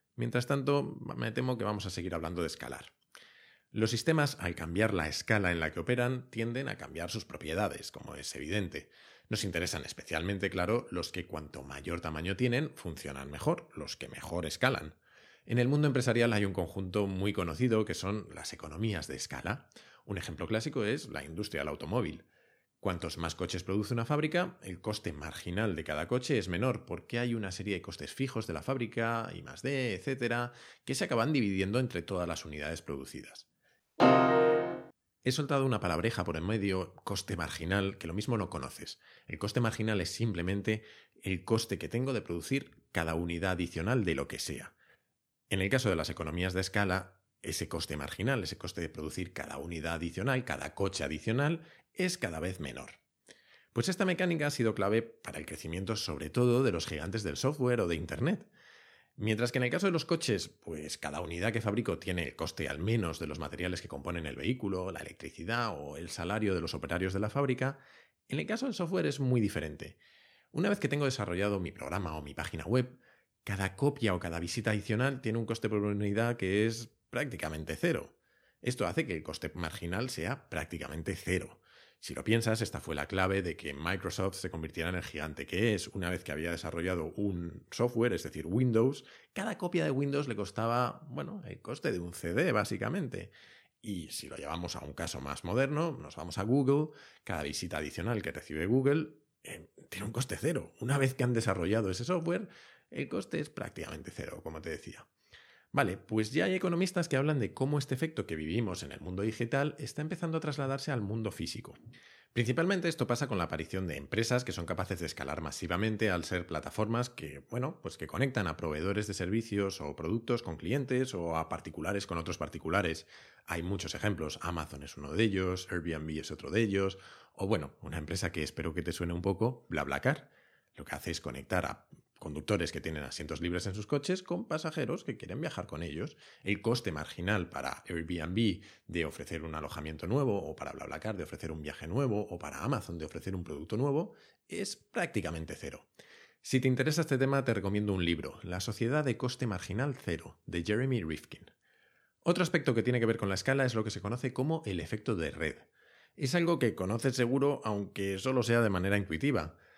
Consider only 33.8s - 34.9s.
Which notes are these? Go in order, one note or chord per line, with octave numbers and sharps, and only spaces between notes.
D2 C3 F3 D#4 A#4 D#5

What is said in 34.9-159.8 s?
He soltado una palabreja por en medio, coste marginal, que lo mismo no conoces. El coste marginal es simplemente el coste que tengo de producir cada unidad adicional de lo que sea. En el caso de las economías de escala, ese coste marginal, ese coste de producir cada unidad adicional, cada coche adicional, es cada vez menor. Pues esta mecánica ha sido clave para el crecimiento sobre todo de los gigantes del software o de Internet. Mientras que en el caso de los coches, pues cada unidad que fabrico tiene el coste al menos de los materiales que componen el vehículo, la electricidad o el salario de los operarios de la fábrica, en el caso del software es muy diferente. Una vez que tengo desarrollado mi programa o mi página web, cada copia o cada visita adicional tiene un coste por unidad que es prácticamente cero. Esto hace que el coste marginal sea prácticamente cero. Si lo piensas, esta fue la clave de que Microsoft se convirtiera en el gigante que es. Una vez que había desarrollado un software, es decir, Windows, cada copia de Windows le costaba, bueno, el coste de un CD, básicamente. Y si lo llevamos a un caso más moderno, nos vamos a Google, cada visita adicional que recibe Google eh, tiene un coste cero. Una vez que han desarrollado ese software, el coste es prácticamente cero, como te decía. Vale, pues ya hay economistas que hablan de cómo este efecto que vivimos en el mundo digital está empezando a trasladarse al mundo físico. Principalmente esto pasa con la aparición de empresas que son capaces de escalar masivamente al ser plataformas que, bueno, pues que conectan a proveedores de servicios o productos con clientes o a particulares con otros particulares. Hay muchos ejemplos, Amazon es uno de ellos, Airbnb es otro de ellos, o bueno, una empresa que espero que te suene un poco, BlaBlaCar. Lo que hace es conectar a conductores que tienen asientos libres en sus coches con pasajeros que quieren viajar con ellos. El coste marginal para Airbnb de ofrecer un alojamiento nuevo o para BlaBlaCar de ofrecer un viaje nuevo o para Amazon de ofrecer un producto nuevo es prácticamente cero. Si te interesa este tema te recomiendo un libro, La Sociedad de Coste Marginal Cero, de Jeremy Rifkin. Otro aspecto que tiene que ver con la escala es lo que se conoce como el efecto de red. Es algo que conoces seguro aunque solo sea de manera intuitiva.